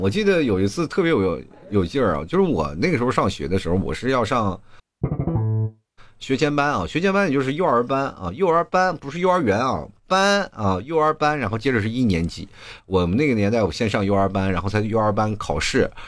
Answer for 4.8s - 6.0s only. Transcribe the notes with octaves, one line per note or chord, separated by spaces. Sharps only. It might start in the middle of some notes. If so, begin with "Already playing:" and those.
B2
D3
C3
E3
A2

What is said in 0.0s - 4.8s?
我记得有一次特别有有劲儿啊，就是我那个时候上学的时候，我是要上